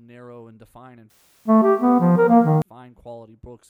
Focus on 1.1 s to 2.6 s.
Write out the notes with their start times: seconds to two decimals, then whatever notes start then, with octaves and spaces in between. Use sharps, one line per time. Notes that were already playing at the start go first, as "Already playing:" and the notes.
1.48 A3
1.63 G4
1.80 B3
2.00 F3
2.17 A#4
2.29 A#3
2.45 D#3